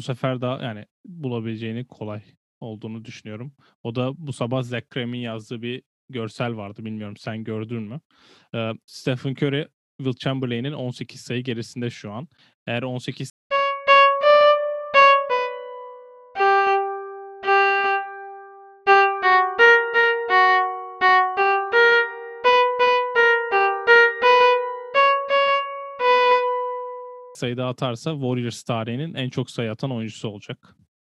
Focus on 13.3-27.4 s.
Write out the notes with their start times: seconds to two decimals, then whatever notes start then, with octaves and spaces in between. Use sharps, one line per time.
13.51 C#5
13.88 C#5
14.23 D5
14.94 C#5
15.30 B4
16.38 G4
17.45 G4
18.87 G4
19.23 F#4
19.59 A#4
19.95 A#4
20.30 F#4
21.01 F#4
21.37 G4
21.73 A#4
22.45 B4
22.80 B4
23.16 A#4
23.52 G4
23.88 A#4
24.23 B4
24.95 C#5
25.30 C#5
26.02 B4